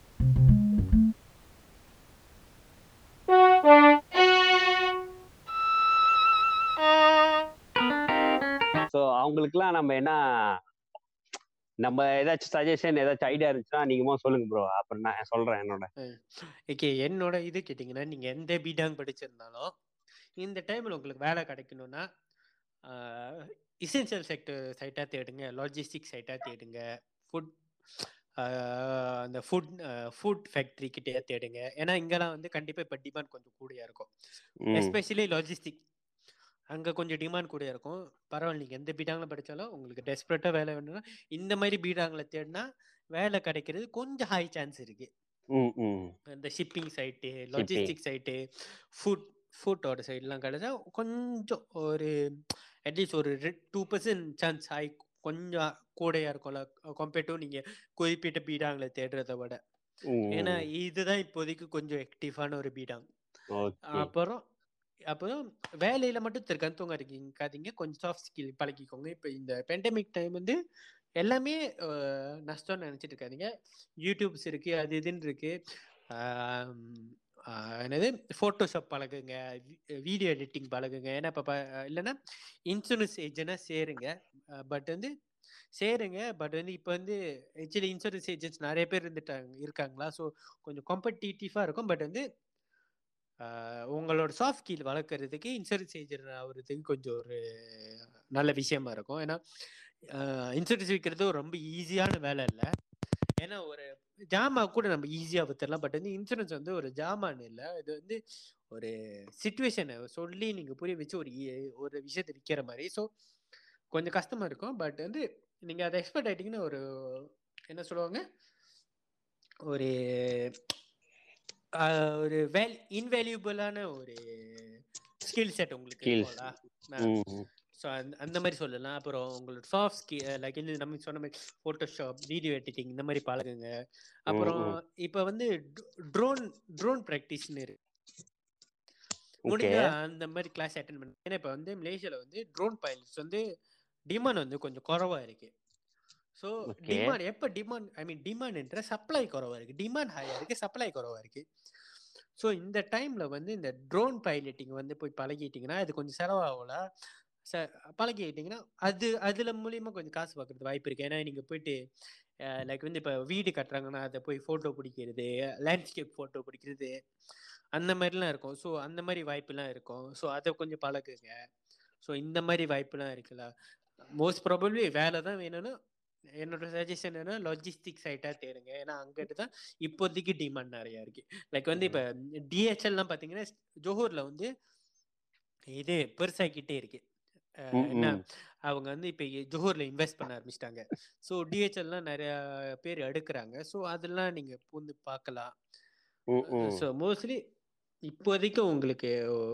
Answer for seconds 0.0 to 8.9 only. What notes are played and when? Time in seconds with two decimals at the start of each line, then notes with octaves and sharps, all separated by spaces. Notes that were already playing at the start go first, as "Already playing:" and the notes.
0.20 C3
0.36 C3
0.48 G#3
0.78 F#2
0.92 A3
3.29 F#4
3.64 D4
4.15 F#4
5.52 E6
6.80 D#4
7.76 B3 A#4 B4
7.90 D4
8.08 C4 D#4 F4 G4 A#4
8.41 C#4
8.61 A#4
8.74 D#3 D#4 G4 A4 C#5